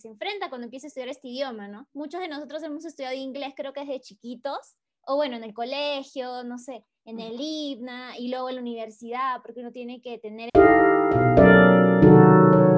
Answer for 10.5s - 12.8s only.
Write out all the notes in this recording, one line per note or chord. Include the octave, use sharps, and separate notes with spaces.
D#4 E4 G4 A4 D#5 F5
B2 F5
F#3 C#4 A4 A#4 D5 E5
C3 D#3 F#3 D#4 F#4 A4
C#5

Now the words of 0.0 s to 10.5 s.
se enfrenta cuando empieza a estudiar este idioma, ¿no? Muchos de nosotros hemos estudiado inglés creo que desde chiquitos, o bueno, en el colegio, no sé, en el IBNA y luego en la universidad, porque uno tiene que tener